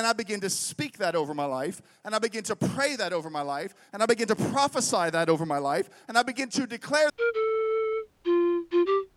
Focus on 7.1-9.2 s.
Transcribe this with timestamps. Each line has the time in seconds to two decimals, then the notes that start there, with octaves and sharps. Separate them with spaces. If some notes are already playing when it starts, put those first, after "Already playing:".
7.18 A#4
7.34 A4
8.25 F4
8.72 F4
8.86 G4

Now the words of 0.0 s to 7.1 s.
I begin to speak that over my life, and I begin to pray that over my life, and I begin to prophesy that over my life, and I begin to declare